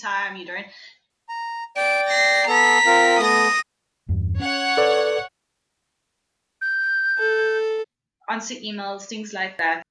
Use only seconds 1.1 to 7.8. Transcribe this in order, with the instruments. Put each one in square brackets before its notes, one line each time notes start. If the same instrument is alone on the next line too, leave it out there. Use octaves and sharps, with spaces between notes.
[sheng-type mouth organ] A#5
[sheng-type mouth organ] D5 G5 [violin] D7
[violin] A#6 C7
[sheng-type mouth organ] B3 A4 [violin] A#5 B6
[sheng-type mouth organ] C4 F4 A#4
[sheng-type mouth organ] A3 B3 [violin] D#6 A#6
[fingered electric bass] E2 G2
[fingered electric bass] C#4 [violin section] C#5 F#5
[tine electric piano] A4 B4 D5
[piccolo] G6
[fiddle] A4